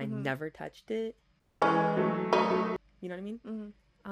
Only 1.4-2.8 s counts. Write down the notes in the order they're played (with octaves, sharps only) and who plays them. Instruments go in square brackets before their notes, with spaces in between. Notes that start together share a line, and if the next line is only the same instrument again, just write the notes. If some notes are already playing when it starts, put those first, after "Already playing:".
[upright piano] E3 G#3 [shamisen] C#4
[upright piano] F#3 A3
[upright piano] F#3 A3 [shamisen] D#4
[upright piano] F#3 A3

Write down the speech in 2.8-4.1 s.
You know what I mean? Mm-hmm.